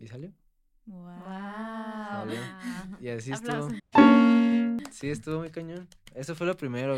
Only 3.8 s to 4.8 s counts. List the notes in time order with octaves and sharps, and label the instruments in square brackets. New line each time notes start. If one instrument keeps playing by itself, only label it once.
[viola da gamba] A#3 [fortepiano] C#4 A5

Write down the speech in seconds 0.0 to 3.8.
¿Y salió? Wow. Y así estuvo.